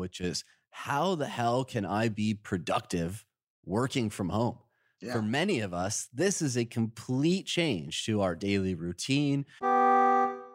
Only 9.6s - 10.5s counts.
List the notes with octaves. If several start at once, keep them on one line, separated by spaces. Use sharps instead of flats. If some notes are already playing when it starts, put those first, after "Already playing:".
B3 G4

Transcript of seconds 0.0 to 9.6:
which is how the hell can I be productive working from home? Yeah. For many of us, this is a complete change to our daily routine,